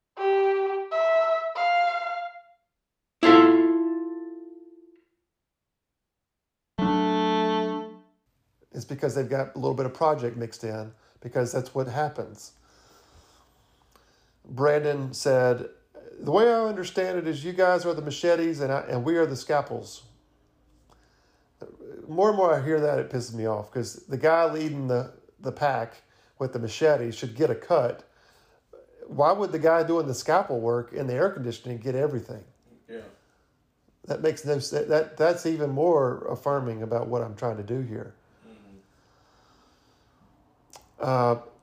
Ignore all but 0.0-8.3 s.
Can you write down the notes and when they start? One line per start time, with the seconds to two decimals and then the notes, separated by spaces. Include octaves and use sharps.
0.18 G4
0.92 E5
1.56 F5
3.23 E4 F4 A4 E5
6.79 F#3 A3 D4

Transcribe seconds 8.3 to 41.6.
It's because they've got a little bit of project mixed in because that's what happens. Brandon said, The way I understand it is you guys are the machetes and, I, and we are the scalpels more and more I hear that, it pisses me off because the guy leading the, the pack with the machete should get a cut. Why would the guy doing the scalpel work in the air conditioning get everything? Yeah. That makes no sense. That, that's even more affirming about what I'm trying to do here. Mm-hmm. Uh,